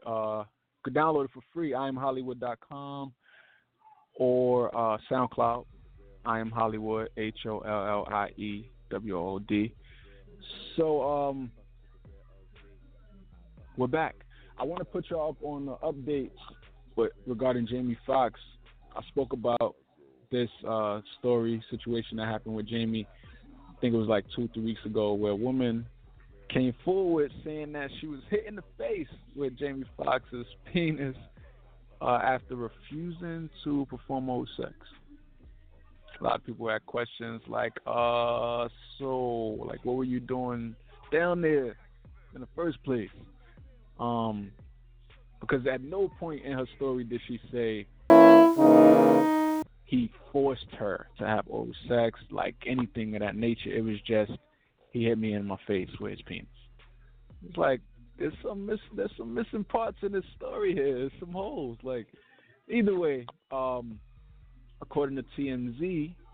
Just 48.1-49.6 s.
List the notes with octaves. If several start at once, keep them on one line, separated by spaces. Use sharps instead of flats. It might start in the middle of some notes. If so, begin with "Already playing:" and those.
Already playing: E3 A#3 C#4 E4
C#3 E3 A#3 D#4
D#4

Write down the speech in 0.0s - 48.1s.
Uh, could download it for free. IamHolliewood.com or uh, SoundCloud. I am Holliewood. H O L L I E W O D. So um, we're back. I want to put y'all up on the updates regarding Jamie Foxx I spoke about this uh, story situation that happened with Jamie. I think it was like two, three weeks ago, where a woman came forward saying that she was hit in the face with Jamie Foxx's penis uh, after refusing to perform oral sex. A lot of people had questions like, uh, so, like, what were you doing down there in the first place? Um, because at no point in her story did she say